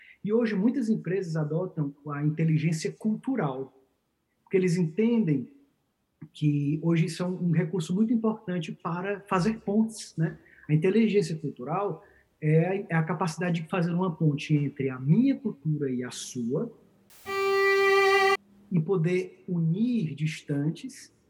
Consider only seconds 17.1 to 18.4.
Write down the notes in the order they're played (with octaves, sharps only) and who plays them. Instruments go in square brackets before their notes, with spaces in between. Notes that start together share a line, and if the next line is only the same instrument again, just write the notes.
[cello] G4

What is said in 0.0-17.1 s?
E hoje muitas empresas adotam a inteligência cultural, porque eles entendem que hoje isso é um recurso muito importante para fazer pontes, né? A inteligência cultural é é a capacidade de fazer uma ponte entre a minha cultura e a sua,